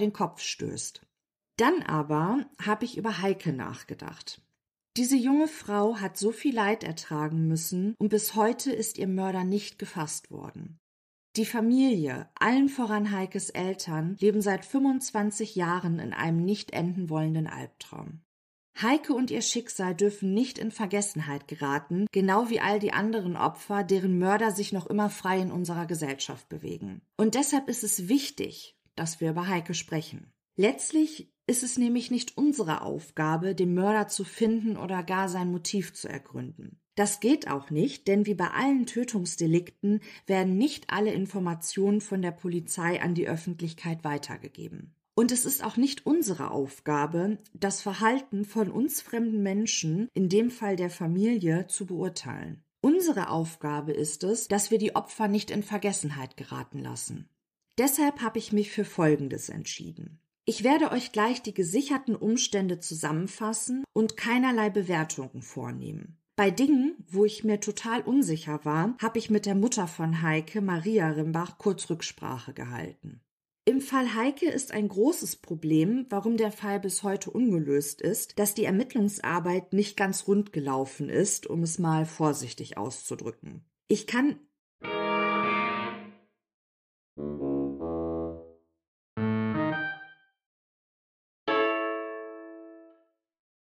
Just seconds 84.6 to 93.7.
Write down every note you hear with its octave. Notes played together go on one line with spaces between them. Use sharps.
E3 G#3 G#4 A#4 D6
A#3 F4
D2
C#2
E2
A2
D#3
G5
E4 A4 C#5